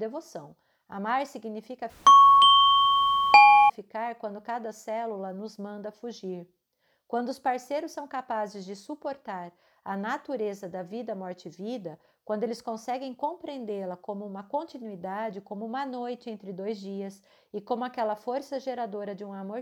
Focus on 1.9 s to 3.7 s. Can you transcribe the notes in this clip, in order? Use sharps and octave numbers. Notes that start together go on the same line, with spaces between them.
C#6
G7
G#5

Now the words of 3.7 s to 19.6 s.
ficar quando cada célula nos manda fugir. Quando os parceiros são capazes de suportar a natureza da vida, morte e vida, quando eles conseguem compreendê-la como uma continuidade, como uma noite entre dois dias e como aquela força geradora de um amor